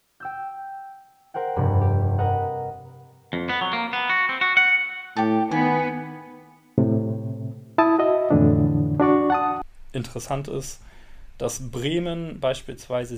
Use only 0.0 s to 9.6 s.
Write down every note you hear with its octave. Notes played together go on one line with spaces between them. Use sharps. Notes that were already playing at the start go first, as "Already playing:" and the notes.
G5 E6 G6
A#4 C5 F#5 G5
F1 G2 C3 B5
G4
A#4 B4 D#5 F#5
F2
B3
F#3
A#3
B3
F#4
C4
F#4
F#5
A2 G4 G5 A5
D#3 B3 G#5
A2 C3
E4 A5 D#6
F#4 D#5 E5
F2 A2 D3 E3 D4
D4 F#4 D5 C#6
F#5 A5 D#6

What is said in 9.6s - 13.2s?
interessant ist, dass Bremen beispielsweise